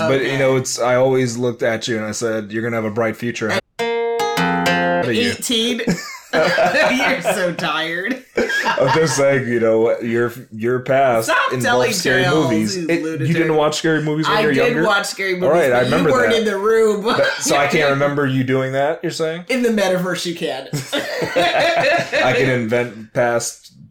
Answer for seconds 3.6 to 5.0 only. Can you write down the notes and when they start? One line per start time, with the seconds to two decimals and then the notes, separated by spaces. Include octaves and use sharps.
3.79 A#3
4.19 G#4
4.37 F2
4.66 F3